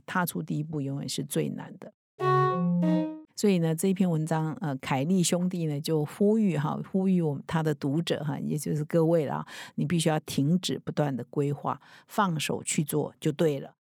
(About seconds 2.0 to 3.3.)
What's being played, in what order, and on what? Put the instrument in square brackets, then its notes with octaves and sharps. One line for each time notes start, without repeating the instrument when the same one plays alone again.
[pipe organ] C#3 [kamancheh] F#4
[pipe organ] F3
[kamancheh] D#4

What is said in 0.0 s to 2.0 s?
踏出第一步永远是最难的。